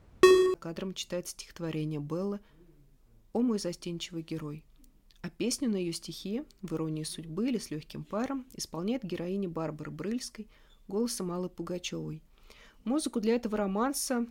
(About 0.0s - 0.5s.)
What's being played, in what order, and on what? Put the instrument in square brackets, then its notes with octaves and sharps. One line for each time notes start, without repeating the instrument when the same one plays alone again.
[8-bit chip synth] F#4